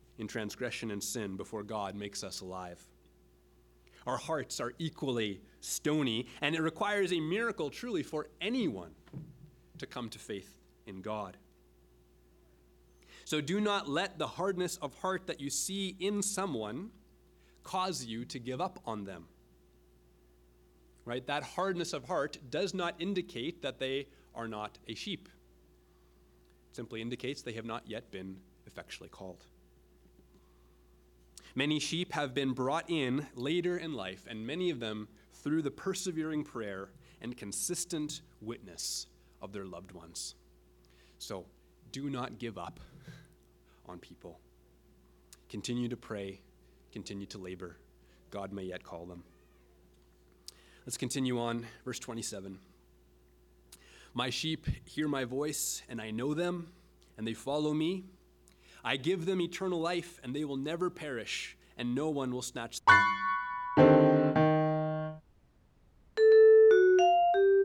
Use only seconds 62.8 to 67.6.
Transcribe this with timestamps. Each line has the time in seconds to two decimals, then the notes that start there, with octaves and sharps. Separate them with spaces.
62.87 B5 C#6 F#6 A6 C7
63.77 D3 D#3 C4 G4
64.36 D#3
66.17 A4
66.32 A4
66.71 F#4
66.99 F5
67.34 G4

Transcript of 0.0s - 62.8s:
in transgression and sin before God makes us alive. Our hearts are equally stony, and it requires a miracle truly for anyone to come to faith in God. So do not let the hardness of heart that you see in someone cause you to give up on them. Right? That hardness of heart does not indicate that they are not a sheep. Simply indicates they have not yet been effectually called. Many sheep have been brought in later in life, and many of them through the persevering prayer and consistent witness of their loved ones. So do not give up on people. Continue to pray, continue to labor. God may yet call them. Let's continue on, verse 27. My sheep hear my voice, and I know them, and they follow me. I give them eternal life, and they will never perish, and no one will snatch